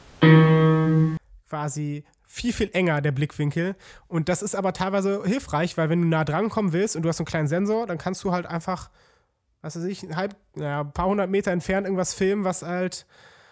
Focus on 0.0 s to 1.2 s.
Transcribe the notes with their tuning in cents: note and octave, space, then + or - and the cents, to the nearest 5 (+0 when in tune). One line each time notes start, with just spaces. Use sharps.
D#3 +35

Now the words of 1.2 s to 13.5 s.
quasi viel, viel enger, der Blickwinkel. Und das ist aber teilweise hilfreich, weil wenn du nah dran kommen willst und du hast einen kleinen Sensor, dann kannst du halt einfach, was weiß ich, halb, naja, ein paar hundert Meter entfernt irgendwas filmen, was halt